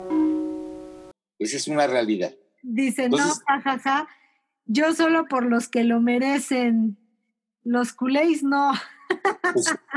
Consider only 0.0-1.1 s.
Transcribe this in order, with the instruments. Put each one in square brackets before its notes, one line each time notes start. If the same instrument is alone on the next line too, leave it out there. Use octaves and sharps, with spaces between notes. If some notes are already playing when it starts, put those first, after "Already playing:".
Already playing: [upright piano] F#3 F#4
[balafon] D#4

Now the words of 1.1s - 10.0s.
Esa es una realidad. Dice, no, jajaja, yo solo por los que lo merecen. Los culés no. Pues,